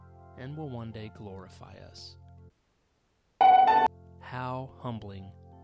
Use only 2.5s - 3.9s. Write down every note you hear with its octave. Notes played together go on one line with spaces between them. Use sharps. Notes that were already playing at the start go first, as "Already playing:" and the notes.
F#5
A5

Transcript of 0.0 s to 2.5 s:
and will one day glorify us.